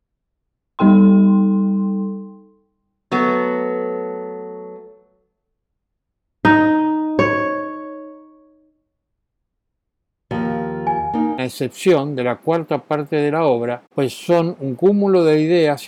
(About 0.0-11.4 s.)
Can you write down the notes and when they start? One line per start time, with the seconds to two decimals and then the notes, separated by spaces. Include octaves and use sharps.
0.79 G3 D#4 A4 G5 C6
3.12 F#3 A3 B3
6.45 D#4
7.19 C#5
10.31 D#2 F3
10.87 G#5
11.14 A#3 D#4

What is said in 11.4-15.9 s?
a excepción de la cuarta parte de la obra, pues son un cúmulo de ideas